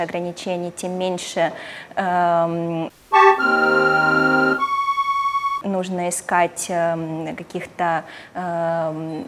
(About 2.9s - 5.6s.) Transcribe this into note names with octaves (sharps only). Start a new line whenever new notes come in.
G4 A5 C#6
D#2 C4 F6
C#6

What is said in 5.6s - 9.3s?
нужно искать э, каких-то э,